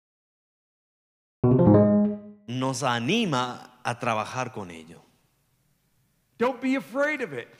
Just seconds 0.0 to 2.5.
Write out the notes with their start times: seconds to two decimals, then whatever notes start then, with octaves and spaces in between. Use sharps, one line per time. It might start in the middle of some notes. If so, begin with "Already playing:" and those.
1.44 B2
1.51 C3
1.59 F3
1.67 G#2
1.74 G#3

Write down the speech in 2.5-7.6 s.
nos anima a trabajar con ello. Don't be afraid of it.